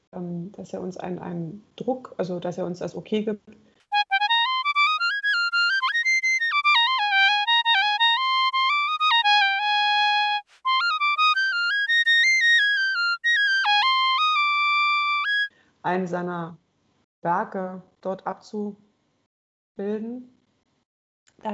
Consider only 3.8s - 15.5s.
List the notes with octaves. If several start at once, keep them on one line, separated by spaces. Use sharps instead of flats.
G#5
G5
G#5
A#5
C6
D6
D6
D#6
F6
G#6
G#6
F6
F6
G6
C6
G#6
A#6
C7
C7
A#6
D6
D6
A#5
C6
G#5
G5
G#5
A#5
A#5
G5
G#5
A#5
C6
C6
D6
D#6
D#6
A#5
G#5
G5
G#5
C6
F6
D#6
D6
D#6
G6
F6
G#6
A#6
A#6
C7
A#6
G#6
G6
F6
A#6
G#6
G6
G#5
C6
D#6
D6
G#6